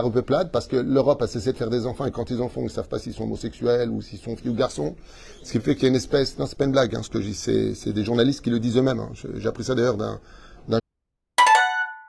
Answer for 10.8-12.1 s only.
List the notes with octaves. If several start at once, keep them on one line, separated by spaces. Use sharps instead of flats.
B5
A5
F#5